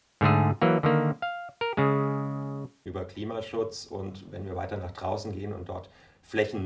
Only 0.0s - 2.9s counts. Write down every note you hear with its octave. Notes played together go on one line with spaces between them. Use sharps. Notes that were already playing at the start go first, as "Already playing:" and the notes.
G#2 D3 A3 G#4
E3 F#3 A#3
D3 D#3 A#3
F5
A#4
C#3 G#3